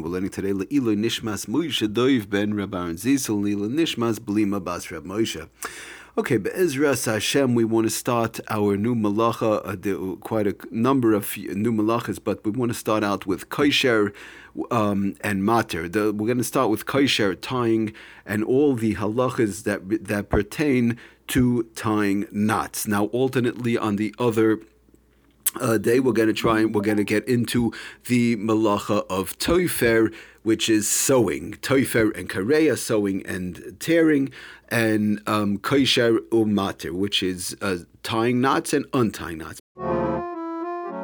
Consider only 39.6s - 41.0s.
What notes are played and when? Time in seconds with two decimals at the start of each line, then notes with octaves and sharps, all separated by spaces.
39.78 D#2 C#3 F3 A3 F#4
39.89 F4
40.02 E4
40.13 F4
40.33 E4
40.61 F4
40.84 G4
40.88 F#3 A3 C#4